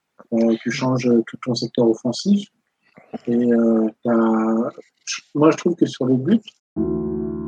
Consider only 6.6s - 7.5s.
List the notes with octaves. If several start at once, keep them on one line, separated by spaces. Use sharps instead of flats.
D2 E3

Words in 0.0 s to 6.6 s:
euh, tu changes tout ton secteur offensif, et euh, moi, je trouve que sur le but,